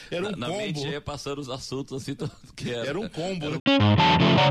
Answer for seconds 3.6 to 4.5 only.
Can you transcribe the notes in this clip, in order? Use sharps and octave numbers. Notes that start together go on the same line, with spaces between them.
C#4
G#2
E2 D3 F#3 A5
C#3 F3 A3
C#3 C#5 D5 F#5 A#5